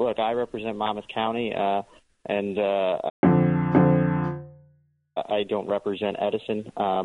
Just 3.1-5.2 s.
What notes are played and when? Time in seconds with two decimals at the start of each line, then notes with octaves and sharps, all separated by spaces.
3.23 F2 D3 F3 C4
3.75 F2 D3 F3 C4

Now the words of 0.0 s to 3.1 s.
look, I represent Monmouth County, uh, and uh,